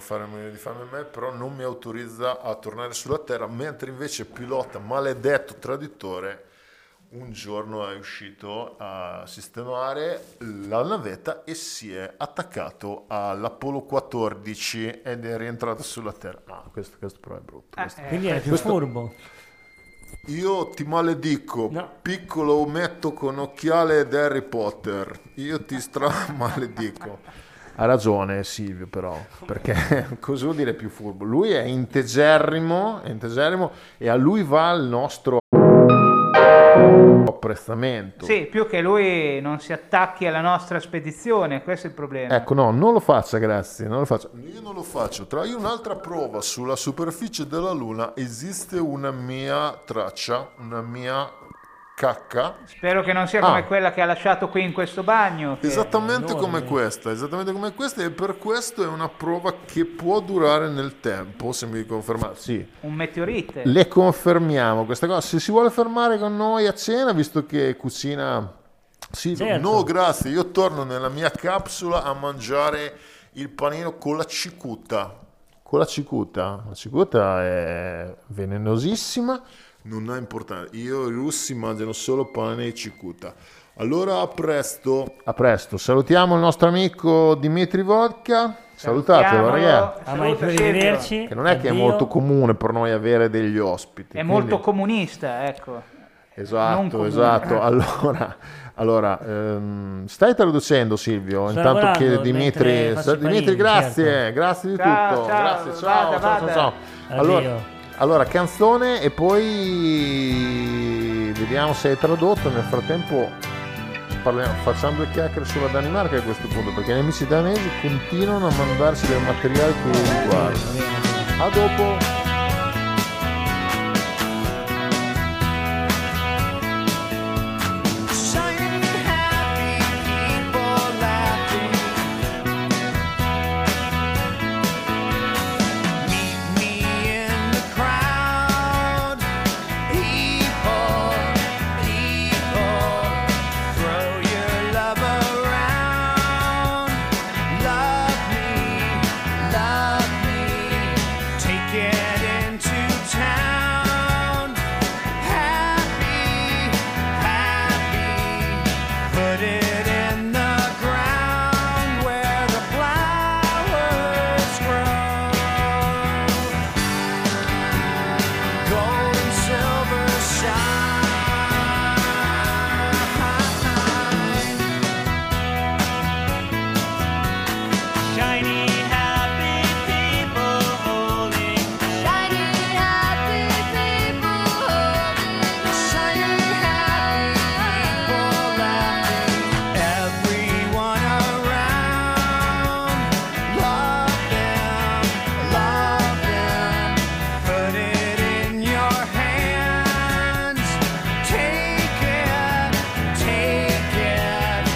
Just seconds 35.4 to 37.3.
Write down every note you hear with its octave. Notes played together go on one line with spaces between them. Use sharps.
B2 D#3 E3 G#3
D#6
G4 A#4 C5 D#5 G5
B2 E3 F#3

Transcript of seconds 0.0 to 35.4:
farmi morire di fame a me, però non mi autorizza a tornare sulla Terra, mentre invece il pilota maledetto traditore un giorno è uscito a sistemare la navetta e si è attaccato all'Apollo 14 ed è rientrato sulla Terra. Ah, questo, questo però è brutto. Eh, questo. eh, Quindi è più Questo- furbo. Io ti maledico, No. piccolo ometto con occhiale ed Harry Potter. Io ti stramaledico. Ha ragione Silvio però, perché cosa vuol dire più furbo? Lui è integerrimo, è integerrimo e a lui va il nostro